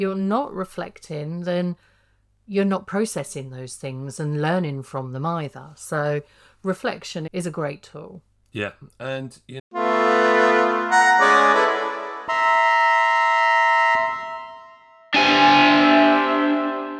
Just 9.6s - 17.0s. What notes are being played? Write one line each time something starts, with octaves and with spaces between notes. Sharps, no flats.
A3 B3 F4
F#5 A#5
G#3 C#4 D5
E4 A4 B4
E5 A#5 C6
D4 G4 C5 E5 G#5